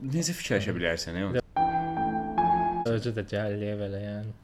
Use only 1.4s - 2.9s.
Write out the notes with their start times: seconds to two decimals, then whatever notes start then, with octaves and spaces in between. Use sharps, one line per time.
1.56 E3 G5
1.97 A3 G5
2.37 F3 G#5